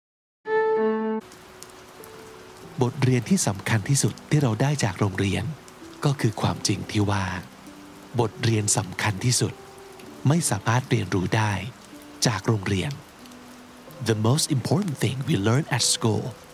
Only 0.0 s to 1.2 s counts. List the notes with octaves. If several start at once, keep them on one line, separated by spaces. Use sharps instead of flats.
A4
A3